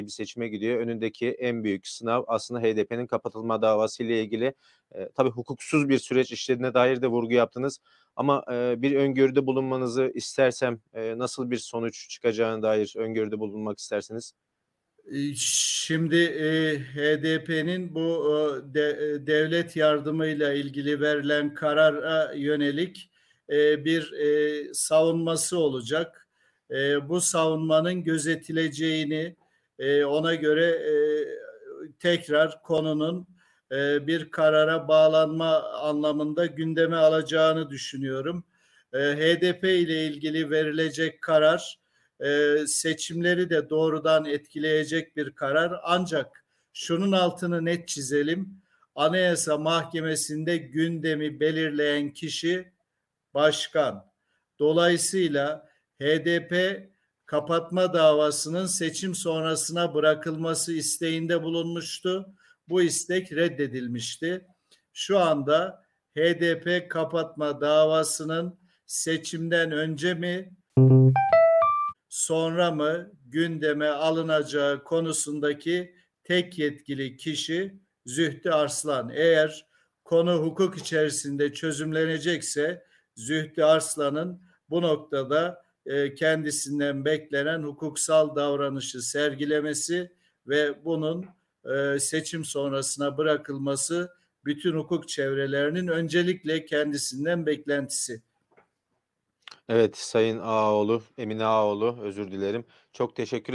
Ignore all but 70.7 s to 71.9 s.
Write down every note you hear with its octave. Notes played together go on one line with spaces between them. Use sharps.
C3
C3
G5
E5
D6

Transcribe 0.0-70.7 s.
bir seçime gidiyor. Önündeki en büyük sınav aslında HDP'nin kapatılma davası ile ilgili e, tabii hukuksuz bir süreç işlediğine dair de vurgu yaptınız. Ama e, bir öngörüde bulunmanızı istersem e, nasıl bir sonuç çıkacağına dair öngörüde bulunmak istersiniz? Şimdi e, HDP'nin bu e, de, e, devlet yardımıyla ilgili verilen karara yönelik e, bir e, savunması olacak. E, bu savunmanın gözetileceğini, e, ona göre e, tekrar konunun e, bir karara bağlanma anlamında gündeme alacağını düşünüyorum. E, HDP ile ilgili verilecek karar e, seçimleri de doğrudan etkileyecek bir karar. Ancak şunun altını net çizelim. Anayasa Mahkemesi'nde gündemi belirleyen kişi başkan. Dolayısıyla HDP kapatma davasının seçim sonrasına bırakılması isteğinde bulunmuştu. Bu istek reddedilmişti. Şu anda HDP kapatma davasının seçimden önce mi